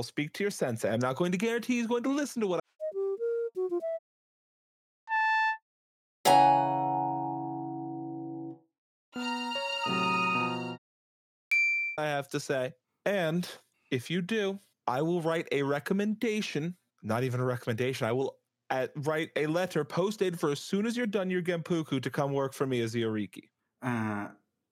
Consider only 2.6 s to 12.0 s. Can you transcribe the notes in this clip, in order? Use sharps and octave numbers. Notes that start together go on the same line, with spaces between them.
D#5
G4
A#4
F#4
F4
E5
A5
C#3 E3 F#5 G#5 A#5
B3 A#5 F6
C#5
A2 C3 F#3 D#6
B2 F3
D7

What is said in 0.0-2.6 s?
speak to your sensei. I'm not going to guarantee he's going to listen to what